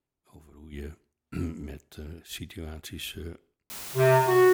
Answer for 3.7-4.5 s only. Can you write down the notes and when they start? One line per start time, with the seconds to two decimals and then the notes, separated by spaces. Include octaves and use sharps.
3.94 C3
4.27 F#4